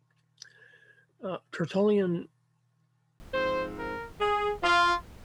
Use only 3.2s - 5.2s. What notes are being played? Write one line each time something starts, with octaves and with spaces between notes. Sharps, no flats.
G#2 F3 C4 C5
A#4
G#4
F4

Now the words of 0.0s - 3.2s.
Uh, Tertullian